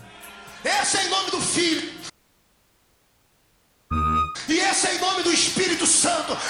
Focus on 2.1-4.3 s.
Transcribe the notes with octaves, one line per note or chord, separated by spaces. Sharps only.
D#2 D#6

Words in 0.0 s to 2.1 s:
Esse é em nome do Filho.